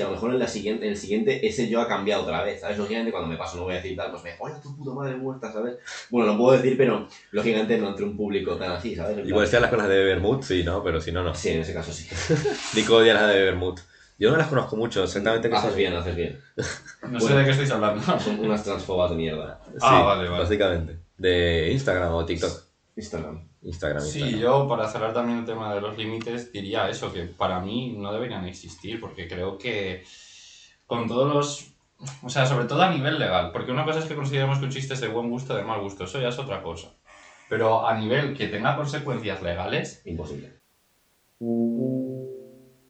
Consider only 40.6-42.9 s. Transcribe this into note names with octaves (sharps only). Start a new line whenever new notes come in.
A#2
C3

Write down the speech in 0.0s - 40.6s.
Y a lo mejor en, la siguiente, en el siguiente ese yo ha cambiado otra vez, ¿sabes? Lógicamente cuando me paso no voy a decir tal, pues me hola tu puta madre muerta, ¿sabes? Bueno, lo puedo decir, pero lógicamente no entre un público tan así, ¿sabes? Igual sean las con las de Bermud, sí, ¿no? Pero si no, no. Sí, en ese caso sí. Nico odia las de Bermud. Yo no las conozco mucho, exactamente qué Haces son. bien, haces bien. No sé de qué estáis hablando. Son unas transfobas de mierda. Sí, Ah, vale, vale. Básicamente. De Instagram o TikTok. Instagram. Instagram, Sí, Instagram. yo para cerrar también el tema de los límites diría eso, que para mí no deberían existir, porque creo que con todos los... O sea, sobre todo a nivel legal, porque una cosa es que consideremos que un chiste es de buen gusto o de mal gusto, eso ya es otra cosa. Pero a nivel que tenga consecuencias legales, Imposible.